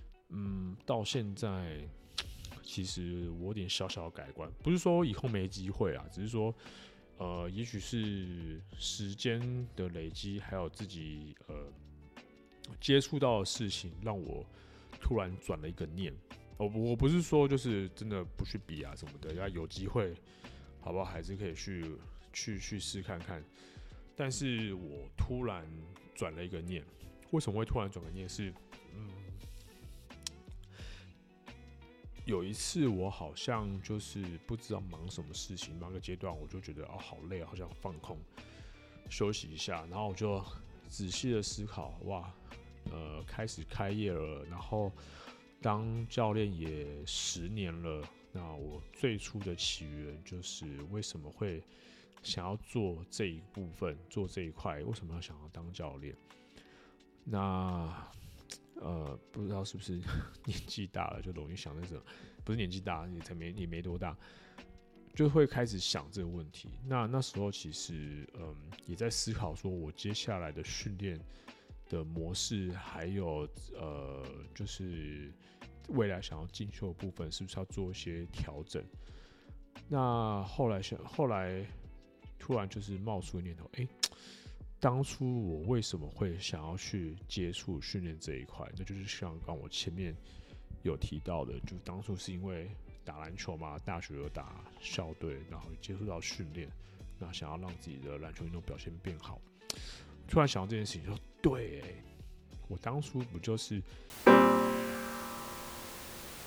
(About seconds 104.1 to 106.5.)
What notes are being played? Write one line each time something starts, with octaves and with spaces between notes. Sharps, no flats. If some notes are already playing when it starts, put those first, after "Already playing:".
A#2 G3 C4